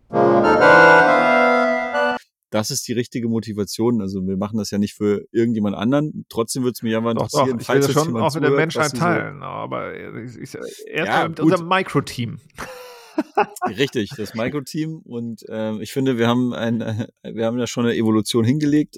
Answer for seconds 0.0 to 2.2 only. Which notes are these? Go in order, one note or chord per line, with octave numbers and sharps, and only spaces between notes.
A#2 C#3 F3 G#3 A#3
D#2 D#4 A4 F6
E3 D4 B4 C5 F#5 F6
B3 E5 F5
B3 D5 A5 F#6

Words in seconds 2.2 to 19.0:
das ist die richtige Motivation. Also wir machen das ja nicht für irgendjemand anderen. Trotzdem würde es mich aber Doch, doch, interessieren, ich will das schon auch mit der Menschheit du so- teilen, aber ich, ich, erst Ja, mal mit gut. unserem Micro-Team. Richtig, das Micro-Team. Und ähm, ich finde, wir haben ein, äh, wir haben da schon eine Evolution hingelegt